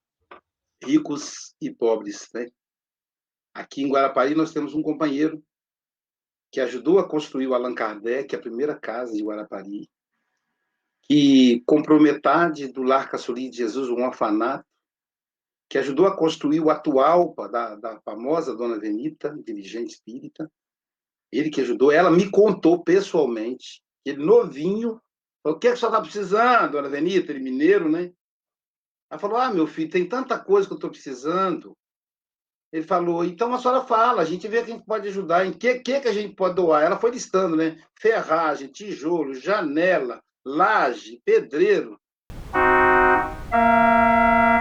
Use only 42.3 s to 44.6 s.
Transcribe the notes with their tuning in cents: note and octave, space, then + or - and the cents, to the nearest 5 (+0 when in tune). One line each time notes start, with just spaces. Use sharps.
C4 +0 D#4 +0 F#4 -5
A#3 +0 E5 +35